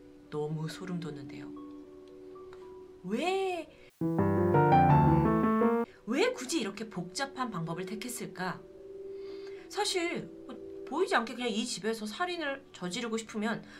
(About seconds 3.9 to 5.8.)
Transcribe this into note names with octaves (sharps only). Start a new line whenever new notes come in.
E3
G2
F3
D3 A#4
F2 G5
D2 A5
E3
A3
A3
A#3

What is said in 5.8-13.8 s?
왜 굳이 이렇게 복잡한 방법을 택했을까? 사실, 뭐 보이지 않게 그냥 이 집에서 살인을 저지르고 싶으면